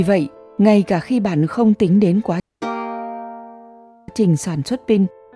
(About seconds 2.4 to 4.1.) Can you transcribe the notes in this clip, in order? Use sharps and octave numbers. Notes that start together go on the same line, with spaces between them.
A#3 G4 A#4 D#5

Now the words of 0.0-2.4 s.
vậy, ngay cả khi bạn không tính đến quá